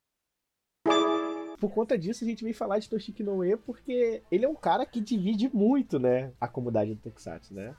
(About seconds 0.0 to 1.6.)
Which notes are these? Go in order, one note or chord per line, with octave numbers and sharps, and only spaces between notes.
E4 G#4 D5 D6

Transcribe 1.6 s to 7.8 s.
Por conta disso, a gente vem falar de Toshiki Noe porque ele é um cara que divide muito, né, a comunidade do Tokusatsu, né.